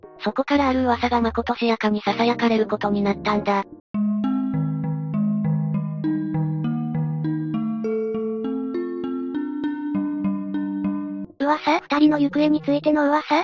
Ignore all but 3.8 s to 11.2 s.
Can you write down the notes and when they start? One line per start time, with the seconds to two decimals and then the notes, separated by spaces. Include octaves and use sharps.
3.94 G#3
4.24 C4
4.54 D#3
4.84 D#3
5.14 G#3
5.44 D#3
5.74 G3
6.04 D#4
6.34 D#3
6.64 A#3
6.95 D#3
7.24 D#4
7.54 A3
7.84 A4
8.14 A3
8.44 C4
8.74 F4
9.04 C4
9.35 D4
9.64 D4
9.95 G3
10.24 G3
10.54 D4
10.84 G3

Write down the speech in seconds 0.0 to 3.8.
そこからある噂がまことしやかに囁かれることになったんだ。